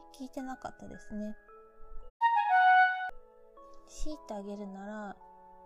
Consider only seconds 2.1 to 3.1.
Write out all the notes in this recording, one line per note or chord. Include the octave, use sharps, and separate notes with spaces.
A#5
G#5
F#5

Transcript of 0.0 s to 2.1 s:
聴いてなかったですね。